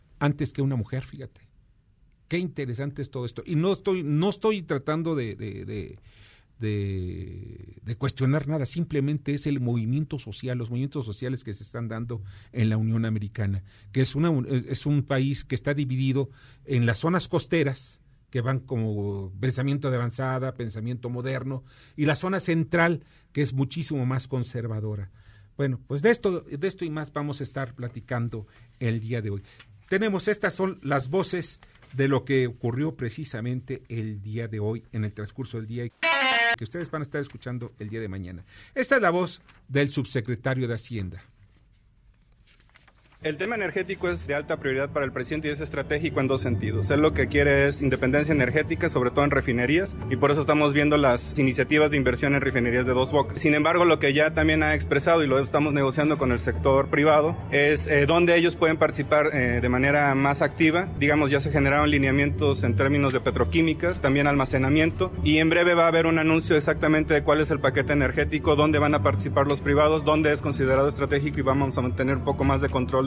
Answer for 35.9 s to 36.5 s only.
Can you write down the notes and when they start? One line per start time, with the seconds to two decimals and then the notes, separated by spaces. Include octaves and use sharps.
36.04 E4
36.12 C#4
36.21 C4
36.31 A#3